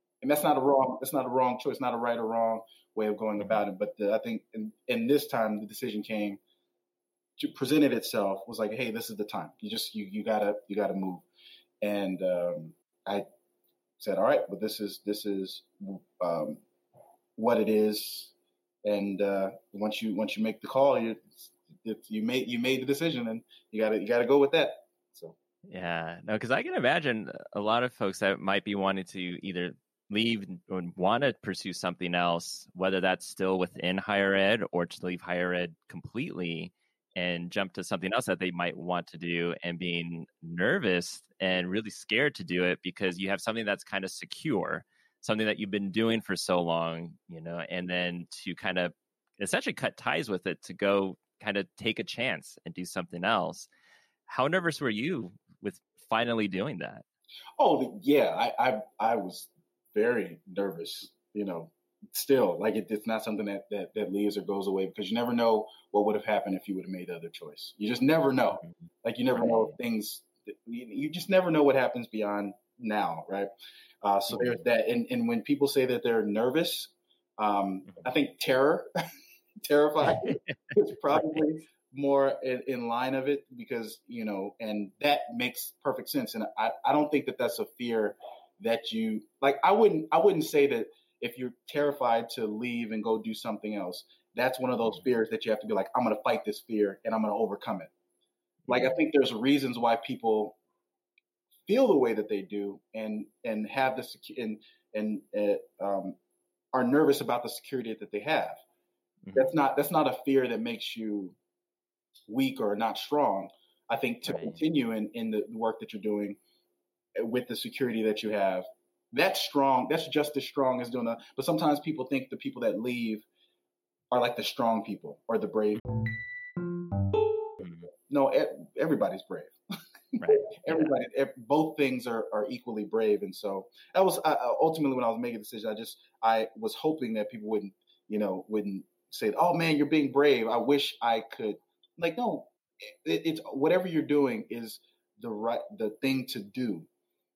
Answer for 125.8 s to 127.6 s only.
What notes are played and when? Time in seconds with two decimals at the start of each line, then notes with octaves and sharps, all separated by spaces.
125.85 B1 A2
126.06 B6
126.57 F3
126.92 G2
127.13 G#4 A4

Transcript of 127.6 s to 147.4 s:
Mm-hmm. No, everybody's brave. Right. Everybody, yeah. both things are, are equally brave. And so that was uh, ultimately when I was making a decision. I just I was hoping that people wouldn't, you know, wouldn't say, "Oh man, you're being brave." I wish I could. Like, no, it, it's whatever you're doing is the right the thing to do